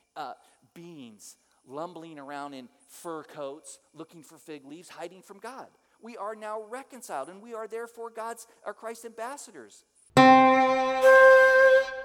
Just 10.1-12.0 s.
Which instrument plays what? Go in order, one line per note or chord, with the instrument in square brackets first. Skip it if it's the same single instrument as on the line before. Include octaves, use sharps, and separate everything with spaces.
[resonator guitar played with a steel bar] C4
[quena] C5